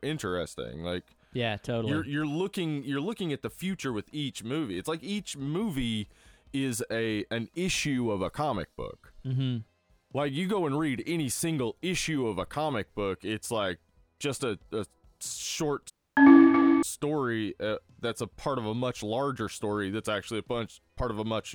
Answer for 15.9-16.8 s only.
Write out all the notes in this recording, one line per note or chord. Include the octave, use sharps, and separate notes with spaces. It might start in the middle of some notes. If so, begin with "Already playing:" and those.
C#4
E4
E4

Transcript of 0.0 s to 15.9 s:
interesting. Like Yeah, totally. you're you're looking you're looking at the future with each movie. It's like each movie is a an issue of a comic book. mm-hmm. Like you go and read any single issue of a comic book, it's like just a, a short